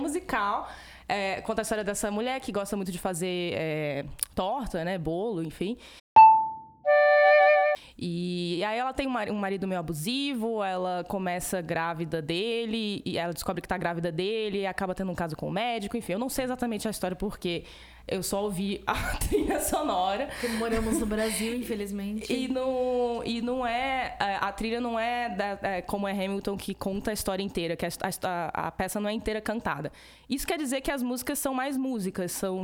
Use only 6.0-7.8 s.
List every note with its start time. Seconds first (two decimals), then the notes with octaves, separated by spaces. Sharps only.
6.16 A5
6.85 D5 F#5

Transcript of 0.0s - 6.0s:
musical. É, conta a história dessa mulher que gosta muito de fazer é, torta, né? Bolo, enfim.